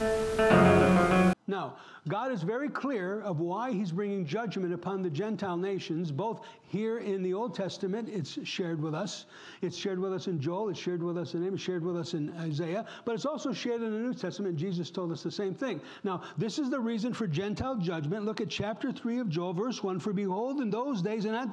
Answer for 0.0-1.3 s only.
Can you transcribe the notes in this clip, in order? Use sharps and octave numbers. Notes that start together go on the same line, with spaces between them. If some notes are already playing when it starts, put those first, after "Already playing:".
Already playing: A3
A3
F#2 C#3 F3 G#3
F#3
F#3
F3
F#3